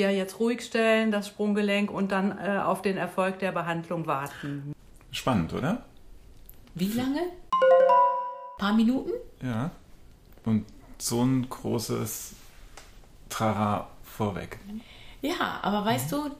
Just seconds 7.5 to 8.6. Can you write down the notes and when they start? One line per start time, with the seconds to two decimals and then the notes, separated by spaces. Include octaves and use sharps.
7.53 C6
7.62 C5
7.71 F5
7.80 C#5
7.89 B5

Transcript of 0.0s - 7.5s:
ja jetzt ruhig stellen, das Sprunggelenk, und dann äh, auf den Erfolg der Behandlung warten. Spannend, oder? Wie lange? Ein